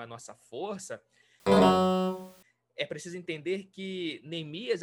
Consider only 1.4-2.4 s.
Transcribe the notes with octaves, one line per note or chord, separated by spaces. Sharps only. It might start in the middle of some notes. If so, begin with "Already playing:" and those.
G2
G#3
F#2
F#3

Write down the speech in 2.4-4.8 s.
é preciso entender que Neemias